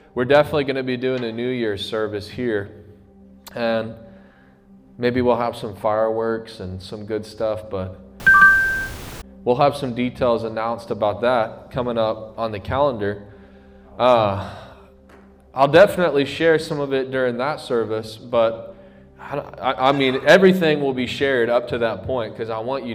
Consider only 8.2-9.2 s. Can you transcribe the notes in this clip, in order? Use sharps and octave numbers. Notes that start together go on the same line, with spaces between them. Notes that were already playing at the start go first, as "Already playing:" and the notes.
G6
D6
G6